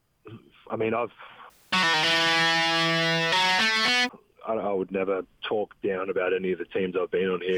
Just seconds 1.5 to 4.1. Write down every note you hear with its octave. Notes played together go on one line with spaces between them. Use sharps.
F#3
E3
D#3
E3
F#3
A3
B3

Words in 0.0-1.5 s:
I mean, I've,